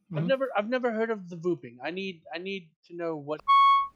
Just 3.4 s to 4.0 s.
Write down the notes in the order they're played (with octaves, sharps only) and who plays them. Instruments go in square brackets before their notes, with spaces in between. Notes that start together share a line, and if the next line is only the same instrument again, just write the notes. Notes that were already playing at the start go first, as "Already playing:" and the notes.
[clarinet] C#6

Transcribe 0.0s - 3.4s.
I've Mhm. never I've never heard of the vooping. I need I need to know what.